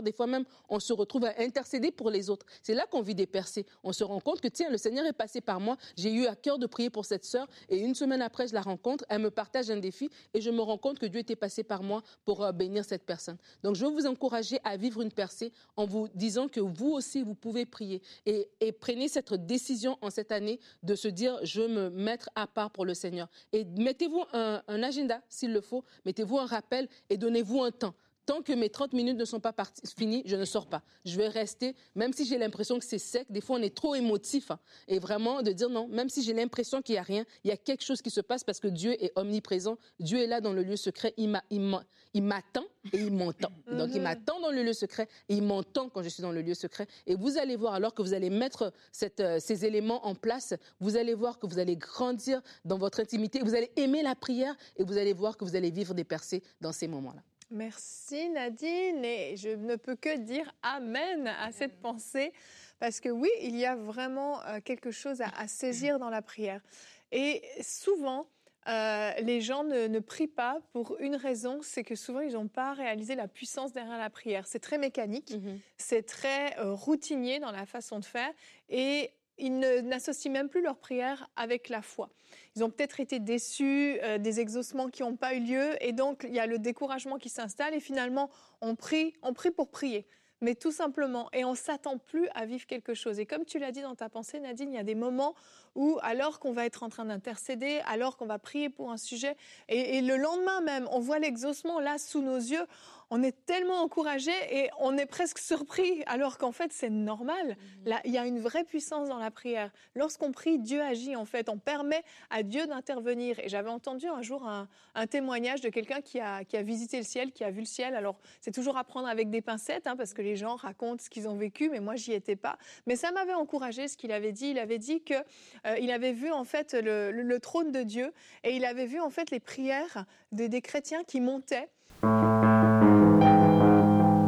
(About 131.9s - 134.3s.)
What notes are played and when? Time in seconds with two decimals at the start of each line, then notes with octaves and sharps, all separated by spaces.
132.03 A2
132.22 A2
132.42 A2
132.63 A2
132.81 G#2
133.01 E3
133.21 G#2 G5
133.41 E3
133.60 G#2
133.81 G#2
133.99 E3 G5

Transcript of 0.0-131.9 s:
Des fois même, on se retrouve à intercéder pour les autres. C'est là qu'on vit des percées. On se rend compte que, tiens, le Seigneur est passé par moi. J'ai eu à cœur de prier pour cette sœur. Et une semaine après, je la rencontre. Elle me partage partage un défi et je me rends compte que Dieu était passé par moi pour euh, bénir cette personne. Donc, je veux vous encourager à vivre une percée en vous disant que vous aussi, vous pouvez prier et, prenez cette décision en cette année de se dire, je me mettre à part pour le Seigneur. Et mettez-vous un agenda s'il le faut, mettez-vous un rappel et donnez-vous un temps tant que mes 30 minutes ne sont pas finies, je ne sors pas. Je vais rester, même si j'ai l'impression que c'est sec. Des fois, on est trop émotif. Hein. et vraiment, de dire non, même si j'ai l'impression qu'il n'y a rien, il y a quelque chose qui se passe parce que Dieu est omniprésent. Dieu est là dans le lieu secret. Il m'attend et il m'entend. Donc, il m'attend dans le lieu secret et il m'entend quand je suis dans le lieu secret. Et vous allez voir, alors que vous allez mettre cette, euh, ces éléments en place, vous allez voir que vous allez grandir dans votre intimité. Vous allez aimer la prière et vous allez voir que vous allez vivre des percées dans ces moments-là. Merci Nadine et je ne peux que dire Amen à cette pensée parce que oui, il y a vraiment euh, quelque chose à, saisir dans la prière. Et souvent, euh, les gens ne, prient pas pour une raison, c'est que souvent ils n'ont pas réalisé la puissance derrière la prière. C'est très mécanique, mm-hmm. c'est très euh, routinier dans la façon de faire et ils n'associent même plus leur prière avec la foi. Ils ont peut-être été déçus euh, des exaucements qui n'ont pas eu lieu et donc il y a le découragement qui s'installe et finalement on prie, on prie pour prier mais tout simplement, et on s'attend plus à vivre quelque chose. Et comme tu l'as dit dans ta pensée, Nadine, il y a des moments où, alors qu'on va être en train d'intercéder, alors qu'on va prier pour un sujet, et, et le lendemain même, on voit l'exaucement là sous nos yeux, on est tellement encouragé et on est presque surpris, alors qu'en fait c'est normal. Mhm. Là, il y a une vraie puissance dans la prière. Lorsqu'on prie, Dieu agit en fait. On permet à Dieu d'intervenir. Et j'avais entendu un jour un, témoignage de quelqu'un qui a, qui a visité le ciel, qui a vu le ciel. Alors c'est toujours à prendre avec des pincettes, hein, parce que les gens racontent ce qu'ils ont vécu, mais moi j'y étais pas. Mais ça m'avait encouragé ce qu'il avait dit. Il avait dit que euh, il avait vu en fait le, trône de Dieu et il avait vu en fait les prières des chrétiens qui montaient